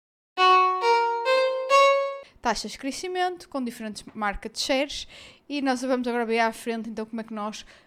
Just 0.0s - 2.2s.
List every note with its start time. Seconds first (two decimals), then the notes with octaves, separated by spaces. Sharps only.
0.38 F#4
0.82 A#4
1.26 C5
1.70 C#5